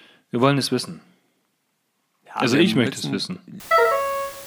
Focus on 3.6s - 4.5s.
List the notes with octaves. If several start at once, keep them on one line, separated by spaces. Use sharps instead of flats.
E5
A#4
E5
C#5